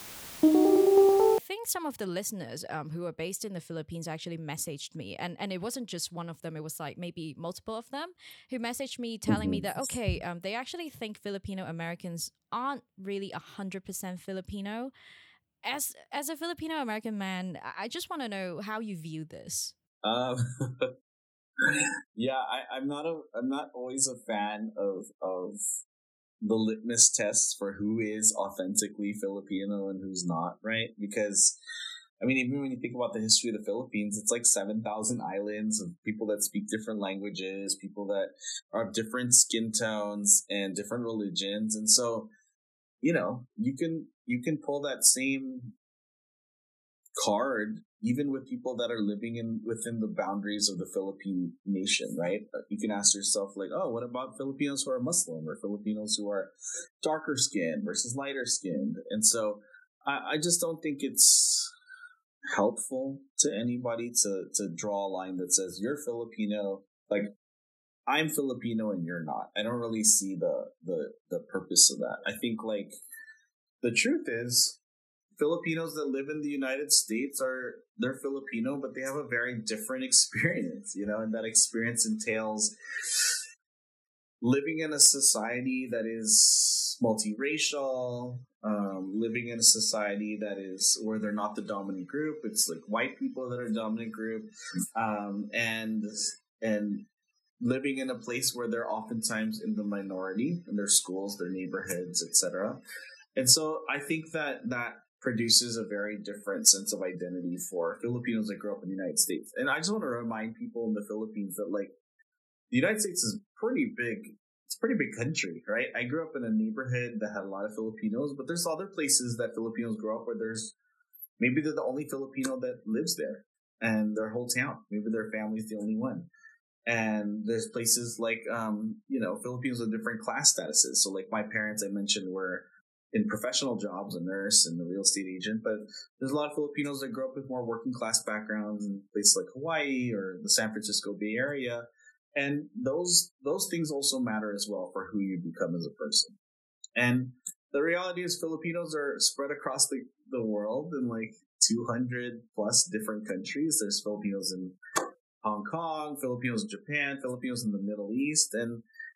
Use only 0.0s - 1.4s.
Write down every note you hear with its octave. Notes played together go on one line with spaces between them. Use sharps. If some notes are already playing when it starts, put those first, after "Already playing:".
D#4
F#4
G4
G4
G4
G4
G4
A4